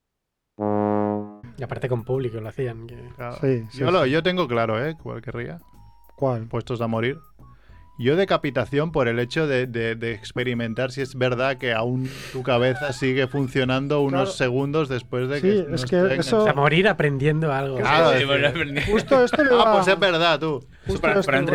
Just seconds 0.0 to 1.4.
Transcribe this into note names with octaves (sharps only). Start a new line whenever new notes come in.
G#2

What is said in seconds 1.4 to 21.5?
Y aparte con público lo hacían. que- Claro. Sí, sí, yo, lo- yo tengo claro, ¿eh? ¿Cuál querría? ¿Cuál? Puestos a morir. Yo decapitación por el hecho de, de- de experimentar si es verdad que aún tu cabeza sigue funcionando unos Claro. segundos después de Sí, que... es no que eso- O sea, morir aprendiendo algo. Claro, Sí, es decir, Justo esto le Ah, iba, pues es verdad, tú. justo para, esto para